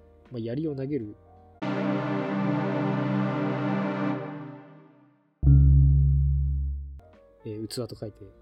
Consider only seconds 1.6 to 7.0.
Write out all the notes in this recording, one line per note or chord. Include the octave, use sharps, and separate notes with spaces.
C3 D#3 G3 D4
C#2 C#3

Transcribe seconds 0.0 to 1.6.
まあ、槍を投げる、